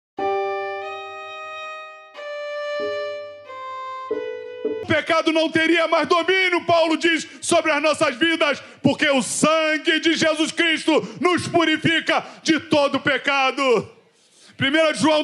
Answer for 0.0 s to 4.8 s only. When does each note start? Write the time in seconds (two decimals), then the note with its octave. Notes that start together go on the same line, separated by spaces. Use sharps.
0.18 G4 D5
0.83 D#5
2.15 D5
2.80 G#4
3.45 C5
4.10 A4 B4
4.44 B4
4.65 A4